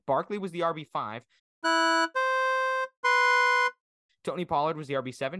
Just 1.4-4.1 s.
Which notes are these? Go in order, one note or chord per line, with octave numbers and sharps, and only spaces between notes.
E4 F#6
C5
B4 C6